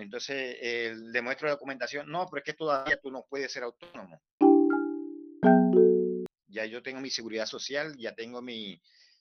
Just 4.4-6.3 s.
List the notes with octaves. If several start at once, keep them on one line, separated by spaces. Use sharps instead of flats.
D4 E4 G4 G5 G#5
G#5 F6
F#3 B3 G#4 E5 G5 G6
F#4 A4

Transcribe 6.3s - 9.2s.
Ya yo tengo mi seguridad social, ya tengo mi